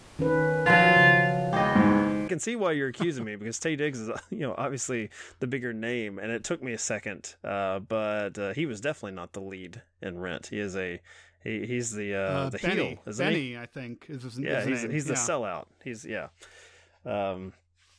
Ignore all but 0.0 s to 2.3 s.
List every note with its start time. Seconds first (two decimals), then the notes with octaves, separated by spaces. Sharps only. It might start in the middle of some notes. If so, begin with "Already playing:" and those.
0.19 D#3 C#4 B4
0.66 F3 F#3 F4
0.96 C#3
1.53 E2 G#3 G4 D#5
1.75 G#2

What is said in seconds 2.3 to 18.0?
can see why you're accusing me because Taye Diggs is you know obviously the bigger name, and it took me a second. Uh, but uh, he was definitely not the lead in Rent. He is a he, he's the uh, Uh, the Benny, heel, isn't Benny, he? I think is his, Yeah, his he's name. he's the Yeah. sellout. He's yeah. Um,